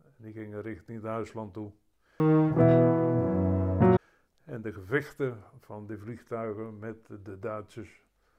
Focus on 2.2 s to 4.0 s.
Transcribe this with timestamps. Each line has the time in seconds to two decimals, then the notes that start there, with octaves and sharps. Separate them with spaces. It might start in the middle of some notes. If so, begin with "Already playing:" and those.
Already playing: D#3
2.56 B2 E3 B3 E4
3.19 F#2
3.80 A#2 F#3